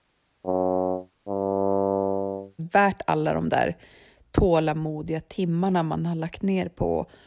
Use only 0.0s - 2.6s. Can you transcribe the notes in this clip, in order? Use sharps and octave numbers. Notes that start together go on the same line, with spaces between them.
F#2
G2